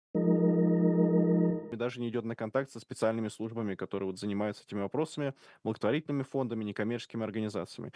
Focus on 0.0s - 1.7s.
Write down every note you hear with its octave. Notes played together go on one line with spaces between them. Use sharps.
F3 G#3 D#4 A#4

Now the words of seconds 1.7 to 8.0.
и даже не идет на контакт со специальными службами, которые вот занимаются этими вопросами, благотворительными фондами, некоммерческими организациями.